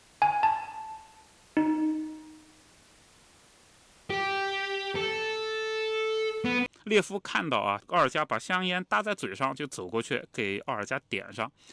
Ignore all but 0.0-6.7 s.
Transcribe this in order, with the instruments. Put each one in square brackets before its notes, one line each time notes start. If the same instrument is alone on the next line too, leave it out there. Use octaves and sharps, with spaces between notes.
[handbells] G#5
A5
D#4
[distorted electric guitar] G4
A4
B3